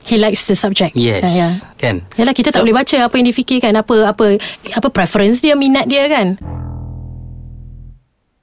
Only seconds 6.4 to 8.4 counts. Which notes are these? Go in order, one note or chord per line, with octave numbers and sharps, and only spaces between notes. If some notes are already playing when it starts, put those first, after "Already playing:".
E1 C#3